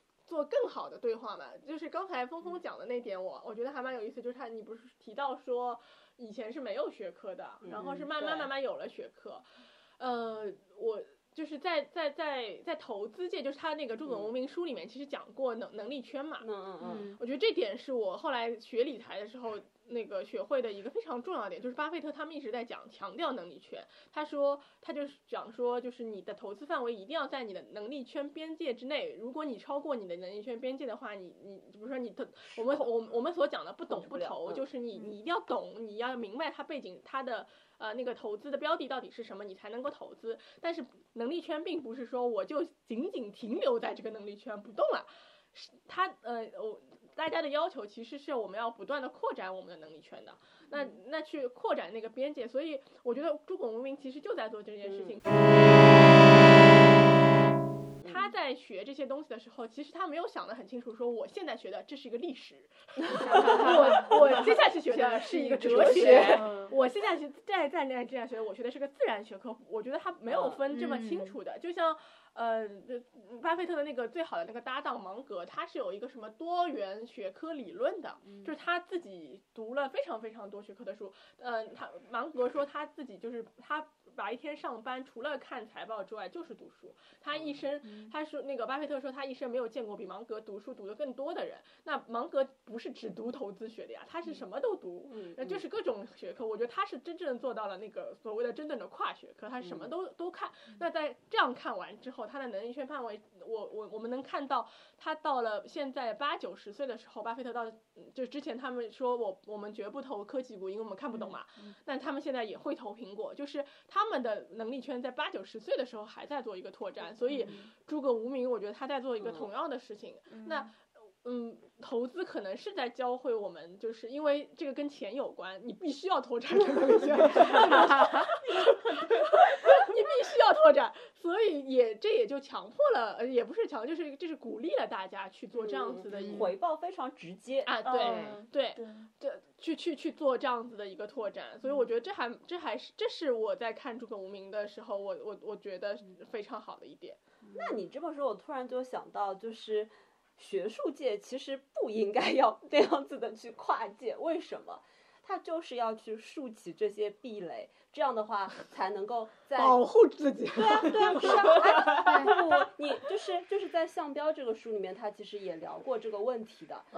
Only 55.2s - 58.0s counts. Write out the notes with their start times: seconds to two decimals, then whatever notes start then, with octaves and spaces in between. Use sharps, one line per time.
55.30 C#3 G3 G#3 E4